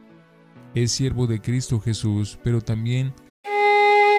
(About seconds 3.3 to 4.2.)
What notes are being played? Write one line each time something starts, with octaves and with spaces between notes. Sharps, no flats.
G#4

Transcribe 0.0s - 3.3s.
Es siervo de Cristo Jesús, pero también